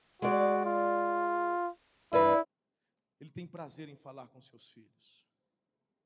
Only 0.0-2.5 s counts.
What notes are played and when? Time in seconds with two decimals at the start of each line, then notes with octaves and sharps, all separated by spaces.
0.22 G#3 F#4 D5
0.65 F4
2.13 G2 E4 B4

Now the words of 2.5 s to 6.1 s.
Ele tem prazer em falar com seus filhos.